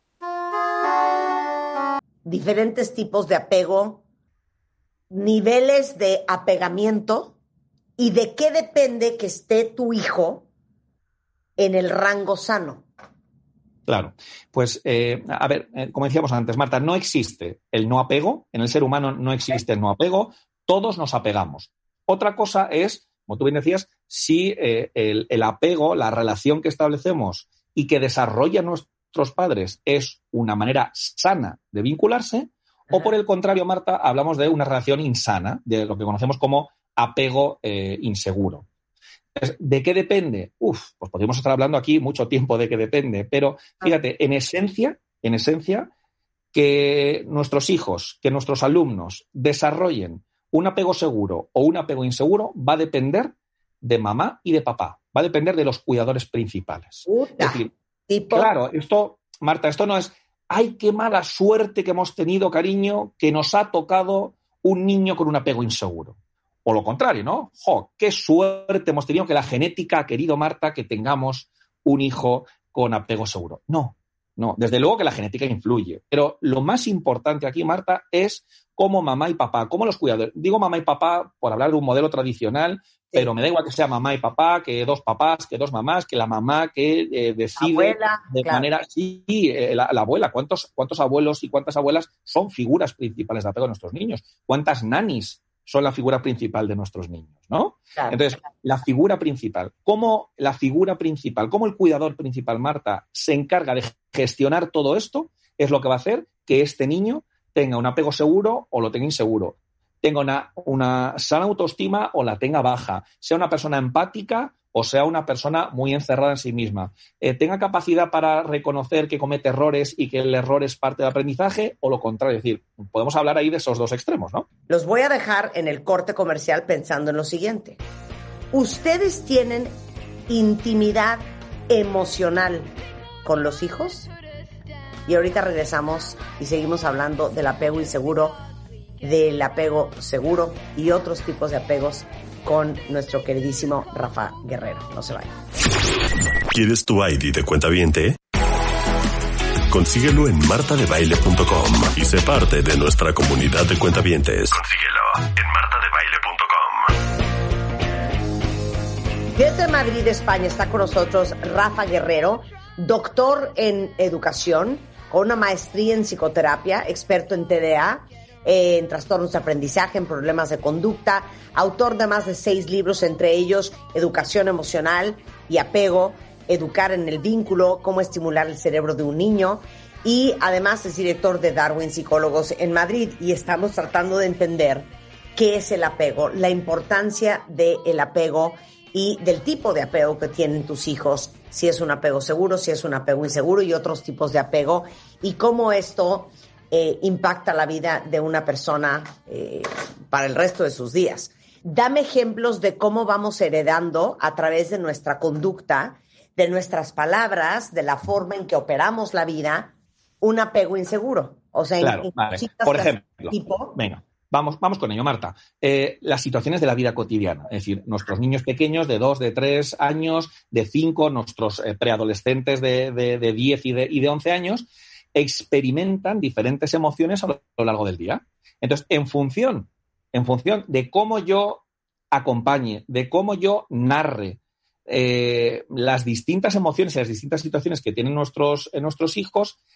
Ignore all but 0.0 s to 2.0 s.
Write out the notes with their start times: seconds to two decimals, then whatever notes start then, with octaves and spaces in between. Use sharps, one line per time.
0.22 F4
0.52 F4 G#4
0.83 D4 F#4
1.29 D4
1.75 C#4